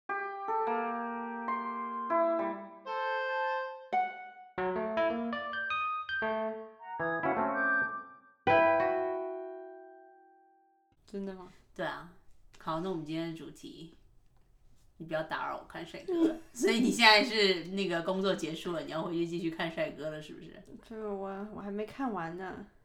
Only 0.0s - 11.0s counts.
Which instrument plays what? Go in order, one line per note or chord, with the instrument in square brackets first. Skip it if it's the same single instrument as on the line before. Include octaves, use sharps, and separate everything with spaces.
[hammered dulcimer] G4
A4
A#3
C6
E4
G3
[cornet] A4 [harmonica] C5
[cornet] A5
[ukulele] F#5
[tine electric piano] F#3
A3
E4
A#3
D5
G6
D#6
G6
A3
[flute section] F#5 A#5
[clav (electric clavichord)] E3 [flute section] D#6 G#6
[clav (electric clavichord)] C#4 E4 [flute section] F#4 F5 F#5
[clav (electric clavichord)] A3 C4 C#4 [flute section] A4
[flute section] A5 D6 G6
[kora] E4 B4 [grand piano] G5
[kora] F#4